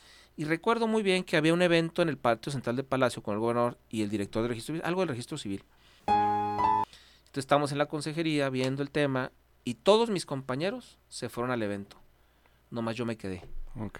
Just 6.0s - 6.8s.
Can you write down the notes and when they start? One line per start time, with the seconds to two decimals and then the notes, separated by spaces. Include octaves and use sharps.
6.08 G#2 G#3 G#5
6.59 B5
6.64 A5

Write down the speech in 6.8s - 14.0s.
Entonces estamos en la consejería viendo el tema y todos mis compañeros se fueron al evento. Nomás yo me quedé